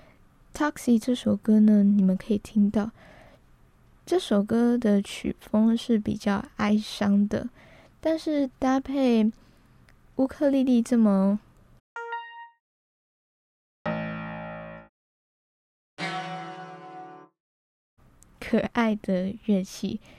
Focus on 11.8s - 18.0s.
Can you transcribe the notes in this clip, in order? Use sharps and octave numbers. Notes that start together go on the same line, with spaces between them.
A#4
A#5
A1
D3 E3 F#3